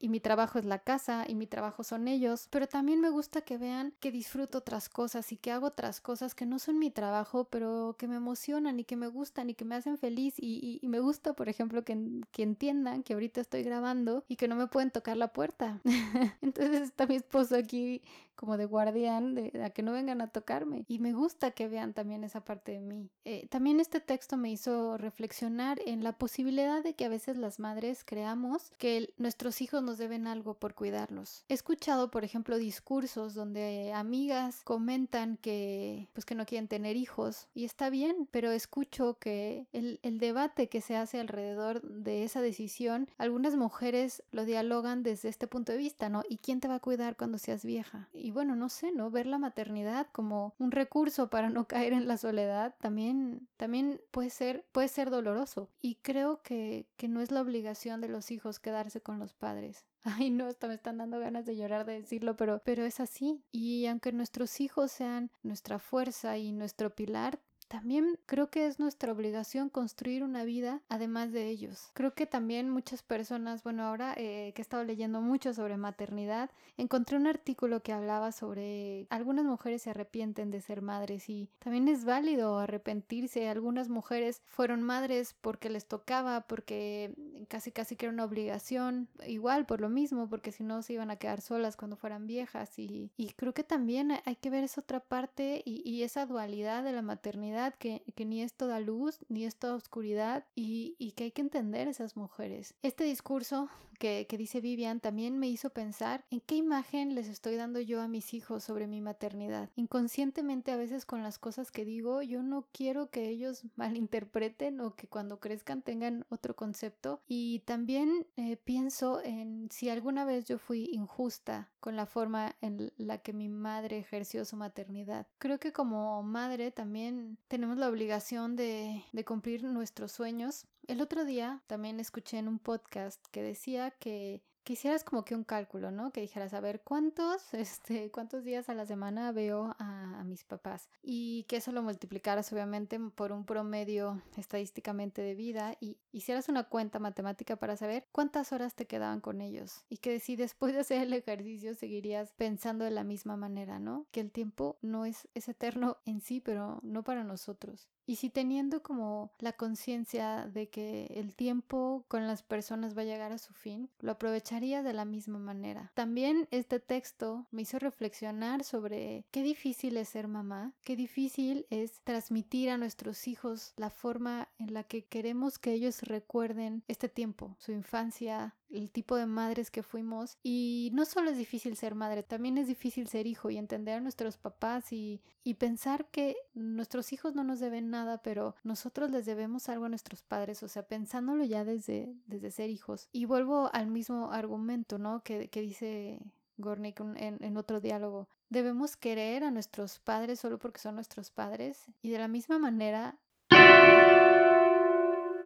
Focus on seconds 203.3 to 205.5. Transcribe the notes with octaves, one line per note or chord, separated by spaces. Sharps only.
F4 F#4 D5 E5